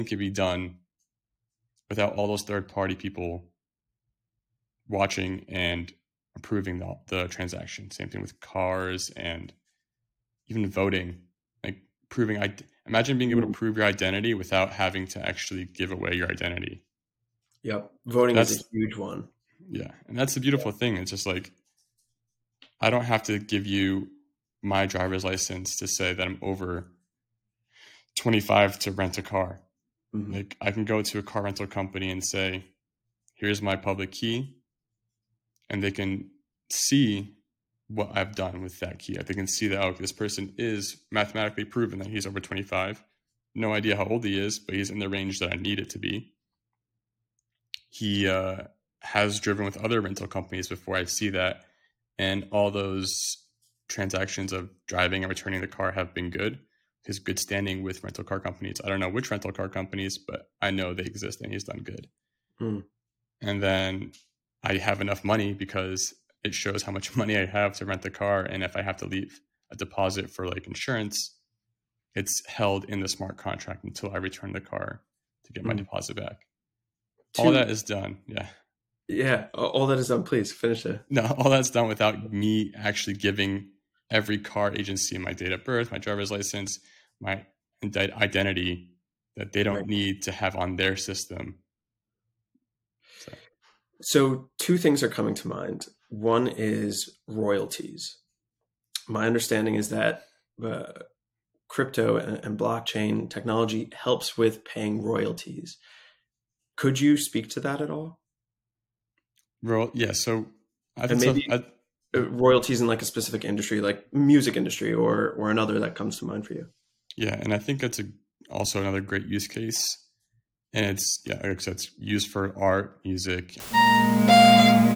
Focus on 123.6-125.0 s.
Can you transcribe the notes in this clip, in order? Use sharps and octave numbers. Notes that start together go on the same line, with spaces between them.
A#2 G#3 A#5
F5